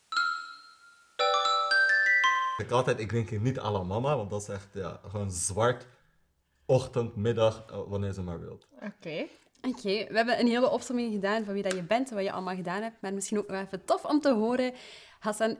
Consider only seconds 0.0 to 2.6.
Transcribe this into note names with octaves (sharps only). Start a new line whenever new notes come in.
E6
F6
B4 D5 G5 E6
D6
E6
G6
A6
B6
C6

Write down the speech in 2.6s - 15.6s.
ik altijd, ik drink het niet à la mama, want dat is echt ja, gewoon zwart, ochtend, middag, wanneer ze maar wilt. Oké. Oké, we hebben een hele opsomming gedaan van wie dat je bent en wat je allemaal gedaan hebt. Maar misschien ook nog even tof om te horen. Hassan,